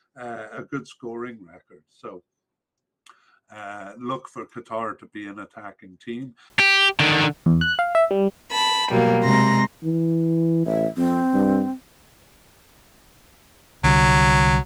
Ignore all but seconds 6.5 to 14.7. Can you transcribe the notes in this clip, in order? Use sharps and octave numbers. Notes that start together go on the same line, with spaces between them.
G4
D3 D#3
E2
F#6
F5
E5
G3
A5 B5
B2 F#3 G3 A#3
C3 G#3 A#5 C6 A#6
E3
A1 E5
F2 C4
G2
C2 D3 F#3 G3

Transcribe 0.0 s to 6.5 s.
uh, a good scoring record. So uh, look for Qatar to be an attacking team.